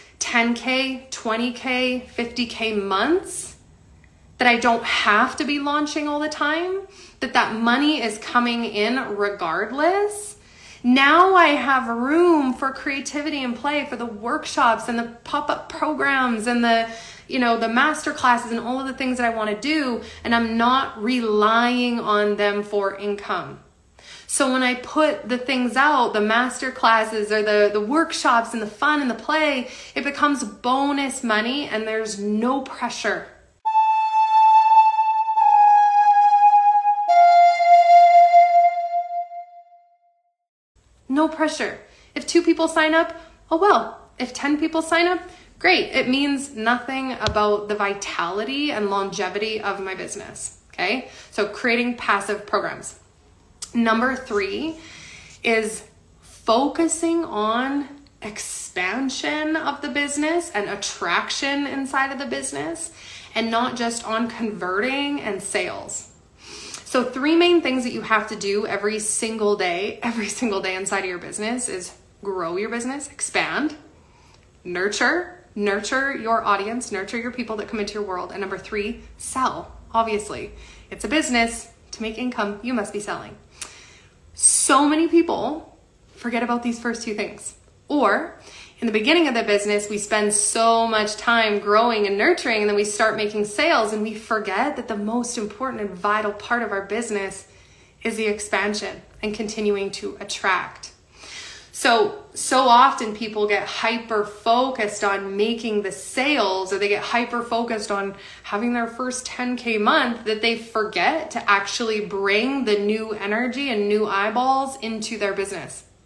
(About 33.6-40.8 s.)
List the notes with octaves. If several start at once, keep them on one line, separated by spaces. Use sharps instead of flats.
A5
A5
G#5
F5